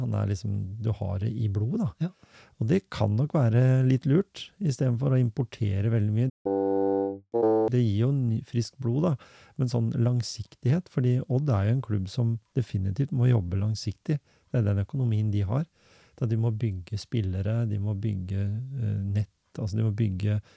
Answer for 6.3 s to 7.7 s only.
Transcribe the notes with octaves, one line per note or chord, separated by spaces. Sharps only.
G2
A#2
A2